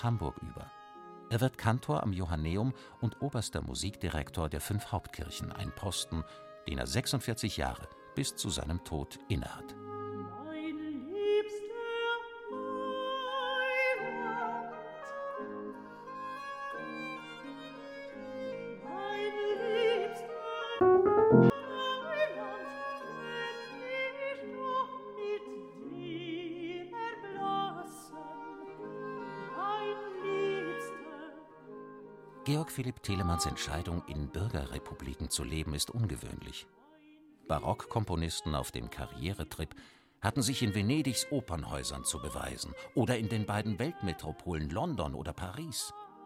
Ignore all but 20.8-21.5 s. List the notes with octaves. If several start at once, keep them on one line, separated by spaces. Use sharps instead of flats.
F#4
G4
G#4
A4
C3 F3 A3 A#4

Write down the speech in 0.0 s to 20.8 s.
Hamburg über. Er wird Kantor am Johanneum und oberster Musikdirektor der fünf Hauptkirchen, ein Posten, den er 46 Jahre bis zu seinem Tod innehat.